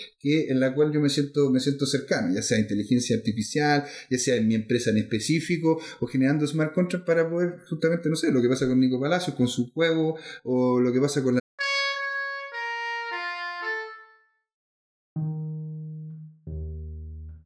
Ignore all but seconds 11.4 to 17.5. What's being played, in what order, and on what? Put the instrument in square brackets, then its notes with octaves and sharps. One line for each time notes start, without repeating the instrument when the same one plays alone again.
[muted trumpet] C#5
C#5
A#4
F4
A4
[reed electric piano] D#3
D#2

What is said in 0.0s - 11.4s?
que en la cual yo me siento, me siento cercano, ya sea inteligencia artificial, ya sea en mi empresa en específico, o generando smart contracts para poder, justamente, no sé, lo que pasa con Nico Palacios, con su juego, o lo que pasa con la